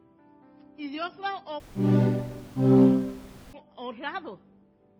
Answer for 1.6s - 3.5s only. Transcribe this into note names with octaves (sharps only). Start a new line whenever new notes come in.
B2 G3 D4
C3 G3 C4